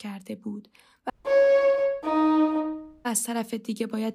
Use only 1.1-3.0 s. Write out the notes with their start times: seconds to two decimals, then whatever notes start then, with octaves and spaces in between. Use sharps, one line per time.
1.26 C#5
2.03 D#4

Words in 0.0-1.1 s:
کرده بود و